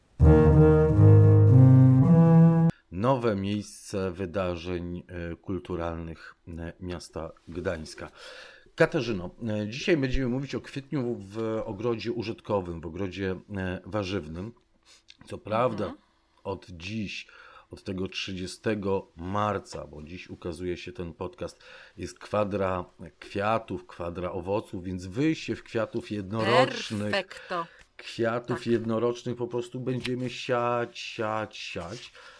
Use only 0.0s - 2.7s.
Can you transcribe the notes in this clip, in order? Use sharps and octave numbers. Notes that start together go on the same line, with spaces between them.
D#2 D#3
D#3
G#2 D#3
C3
E3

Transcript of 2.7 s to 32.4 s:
nowe miejsce wydarzeń e, kulturalnych miasta Gdańska. Katarzyno, dzisiaj będziemy mówić o kwietniu w ogrodzie użytkowym, w ogrodzie warzywnym. Co prawda, od dziś, od tego 30 marca, bo dziś ukazuje się ten podcast, jest kwadra kwiatów, kwadra owoców, więc wyjście w kwiatów jednorocznych Perfekto. kwiatów jednorocznych po prostu będziemy siać, siać, siać.